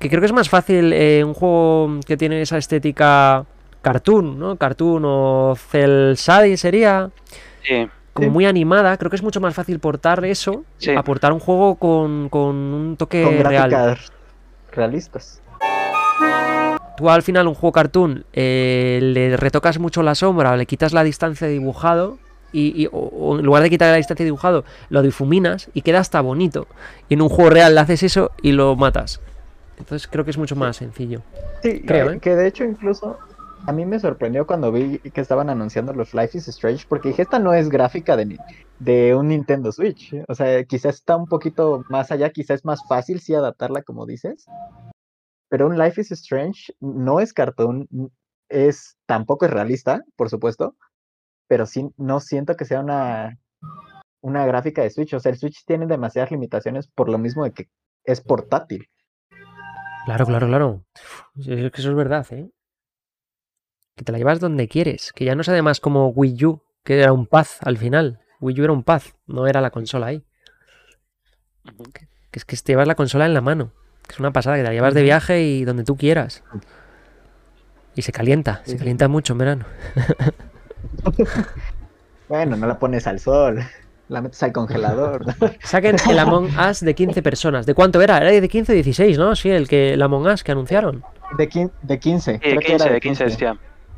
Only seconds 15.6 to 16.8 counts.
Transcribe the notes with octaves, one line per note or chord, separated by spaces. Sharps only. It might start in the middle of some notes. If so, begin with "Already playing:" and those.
C2 G2 G#4 C#5 G5 A5
D#6
C#2 G#2 C#3 B3 D#4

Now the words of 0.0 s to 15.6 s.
que creo que es más fácil eh, un juego que tiene esa estética cartoon, ¿no? Cartoon o cel shading sería. Sí, Como Sí. muy animada. Creo que es mucho más fácil portar eso. Sí. Aportar un juego con, con un toque Con real. realistas.